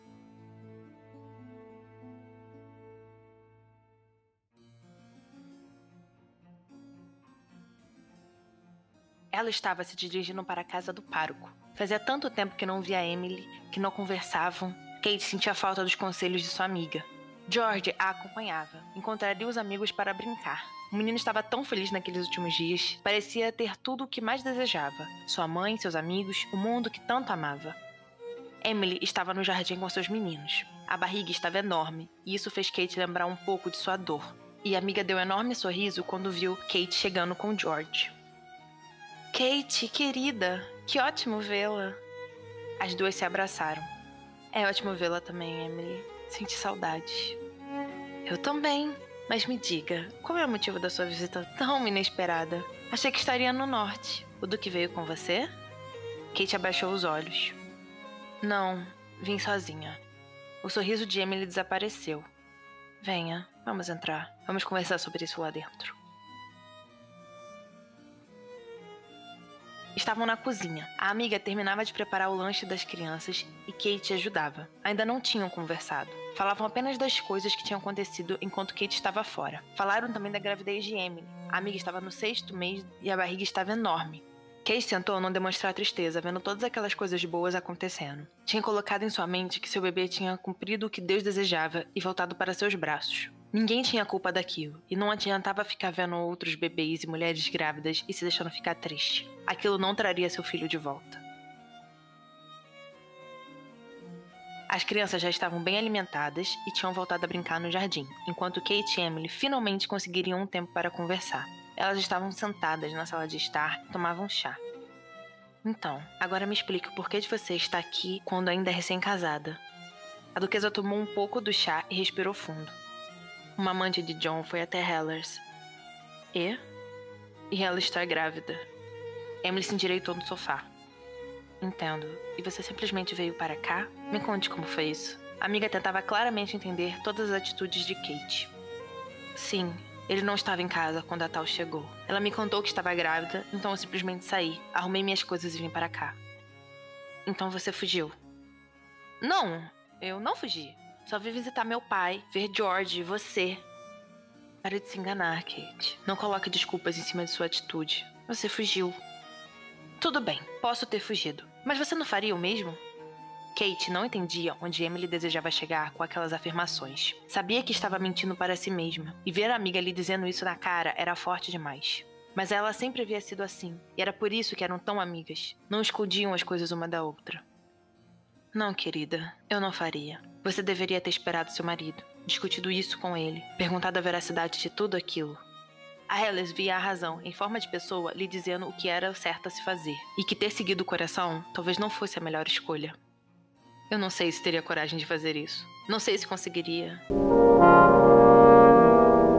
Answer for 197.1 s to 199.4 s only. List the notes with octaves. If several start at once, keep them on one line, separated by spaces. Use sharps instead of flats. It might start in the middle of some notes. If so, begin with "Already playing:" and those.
Already playing: C#2 C#3 G3
A#3 A#4
F3 F4
A#3
E2 E3 G3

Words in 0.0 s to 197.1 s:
Ela estava se dirigindo para a casa do pároco. Fazia tanto tempo que não via Emily, que não conversavam. Kate sentia falta dos conselhos de sua amiga. George a acompanhava. Encontraria os amigos para brincar. O menino estava tão feliz naqueles últimos dias, parecia ter tudo o que mais desejava: sua mãe, seus amigos, o mundo que tanto amava. Emily estava no jardim com seus meninos. A barriga estava enorme, e isso fez Kate lembrar um pouco de sua dor. E a amiga deu um enorme sorriso quando viu Kate chegando com George. Kate, querida, que ótimo vê-la. As duas se abraçaram. É ótimo vê-la também, Emily. Senti saudade. Eu também. Mas me diga, qual é o motivo da sua visita tão inesperada? Achei que estaria no norte. O Duque veio com você? Kate abaixou os olhos. Não, vim sozinha. O sorriso de Emily desapareceu. Venha, vamos entrar. Vamos conversar sobre isso lá dentro. Estavam na cozinha. A amiga terminava de preparar o lanche das crianças e Kate ajudava. Ainda não tinham conversado. Falavam apenas das coisas que tinham acontecido enquanto Kate estava fora. Falaram também da gravidez de Emily. A amiga estava no sexto mês e a barriga estava enorme. Kate tentou não demonstrar tristeza, vendo todas aquelas coisas boas acontecendo. Tinha colocado em sua mente que seu bebê tinha cumprido o que Deus desejava e voltado para seus braços. Ninguém tinha culpa daquilo, e não adiantava ficar vendo outros bebês e mulheres grávidas e se deixando ficar triste. Aquilo não traria seu filho de volta. As crianças já estavam bem alimentadas e tinham voltado a brincar no jardim, enquanto Kate e Emily finalmente conseguiriam um tempo para conversar. Elas estavam sentadas na sala de estar e tomavam chá. Então, agora me explique o porquê de você estar aqui quando ainda é recém-casada. A duquesa tomou um pouco do chá e respirou fundo. Uma amante de John foi até Hellers. E? E ela está grávida. Emily se endireitou no sofá. Entendo. E você simplesmente veio para cá? Me conte como foi isso. A amiga tentava claramente entender todas as atitudes de Kate. Sim, ele não estava em casa quando a tal chegou. Ela me contou que estava grávida, então eu simplesmente saí, arrumei minhas coisas e vim para cá. Então você fugiu? Não, eu não fugi. Só vim visitar meu pai, ver George e você. Pare de se enganar, Kate. Não coloque desculpas em cima de sua atitude. Você fugiu. Tudo bem, posso ter fugido. Mas você não faria o mesmo? Kate não entendia onde Emily desejava chegar com aquelas afirmações. Sabia que estava mentindo para si mesma, e ver a amiga lhe dizendo isso na cara era forte demais. Mas ela sempre havia sido assim, e era por isso que eram tão amigas. Não escondiam as coisas uma da outra. Não, querida, eu não faria. Você deveria ter esperado seu marido, discutido isso com ele, perguntado a veracidade de tudo aquilo. A Hellas via a razão, em forma de pessoa, lhe dizendo o que era certo a se fazer, e que ter seguido o coração talvez não fosse a melhor escolha. Eu não sei se teria coragem de fazer isso. Não sei se conseguiria.